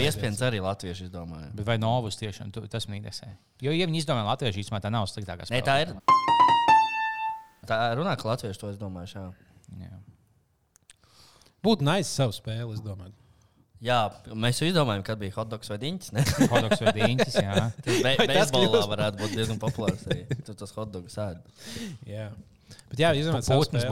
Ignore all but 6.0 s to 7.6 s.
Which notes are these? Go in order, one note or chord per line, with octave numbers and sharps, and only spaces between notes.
C6
A#5
B5
A#5
A5